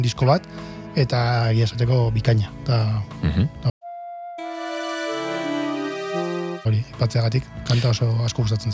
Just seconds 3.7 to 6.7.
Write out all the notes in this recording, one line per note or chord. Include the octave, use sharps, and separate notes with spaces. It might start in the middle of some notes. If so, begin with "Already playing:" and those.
F5
E4 D5 F#6
C#3 F3 A4 G5
D4 G4 D#5
F3